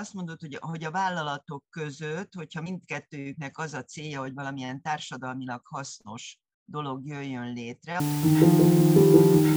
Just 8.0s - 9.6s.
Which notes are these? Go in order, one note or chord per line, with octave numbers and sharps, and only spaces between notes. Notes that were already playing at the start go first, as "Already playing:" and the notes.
Already playing: D3
D#3
F3
F3
D#3
G3
F3
D#3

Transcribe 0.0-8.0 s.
azt mondod, hogy, hogy a vállalatok között, hogyha mindkettőjüknek az a célja, hogy valamilyen társadalmilag hasznos dolog jöjjön létre,